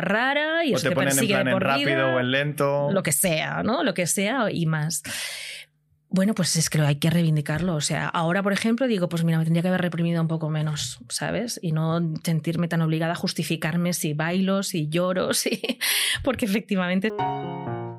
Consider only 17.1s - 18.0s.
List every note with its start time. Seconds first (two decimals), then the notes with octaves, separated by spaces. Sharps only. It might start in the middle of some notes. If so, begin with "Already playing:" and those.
Already playing: G#3
17.19 C#3 F#5 A#5
17.43 F3
17.67 A#2